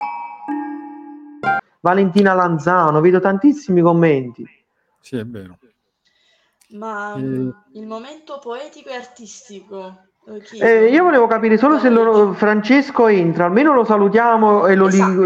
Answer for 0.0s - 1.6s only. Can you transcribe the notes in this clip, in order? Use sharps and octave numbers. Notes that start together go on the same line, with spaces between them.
G#5 A#5 C#6
D4 E4
F#4 F5 G5 C6